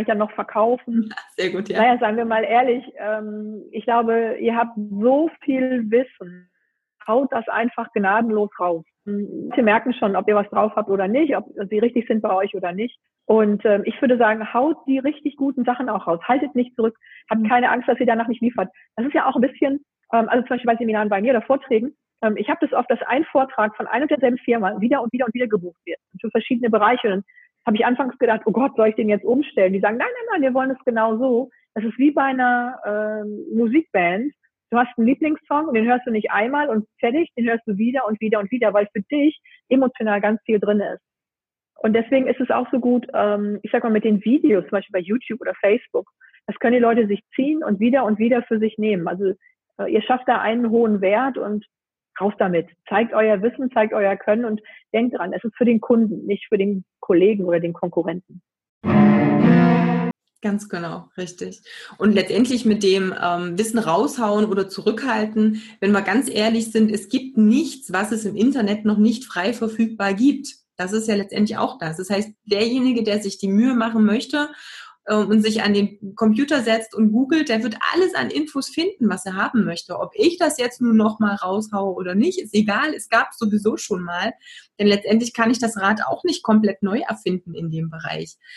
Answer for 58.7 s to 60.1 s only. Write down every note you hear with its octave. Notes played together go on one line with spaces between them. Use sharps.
A#2 D3 D#3 G#3
F3 A#3 B3